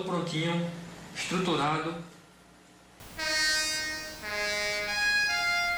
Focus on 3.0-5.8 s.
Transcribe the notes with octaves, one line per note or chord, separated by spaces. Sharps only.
D#4
G#3
G#5
F5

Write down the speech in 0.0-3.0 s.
prontinho, estruturado.